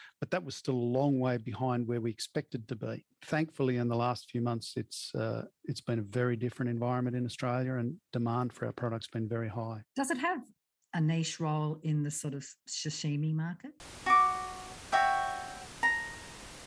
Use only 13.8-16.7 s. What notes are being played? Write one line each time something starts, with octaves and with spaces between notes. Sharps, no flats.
F#4 D6
F#4 C#5 E5 G5
A#5